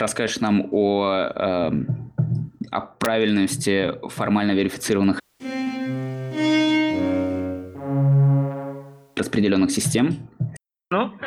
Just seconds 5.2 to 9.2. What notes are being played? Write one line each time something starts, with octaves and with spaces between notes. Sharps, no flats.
C4
C3
D#4
F#2
C#3